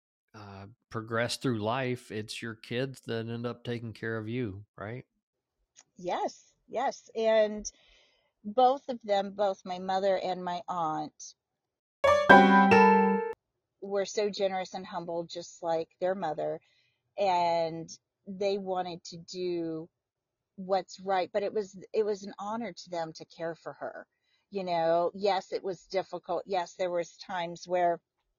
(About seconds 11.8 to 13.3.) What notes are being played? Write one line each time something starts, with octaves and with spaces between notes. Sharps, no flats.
C#5 D5
G3 C4 C#4 F#4 G5 B5 G6
A4 A#4 E7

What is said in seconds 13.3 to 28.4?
were so generous and humble, just like their mother. And they wanted to do what's right, but it was, it was an honor to them to care for her. You know, yes, it was difficult. Yes, there was times where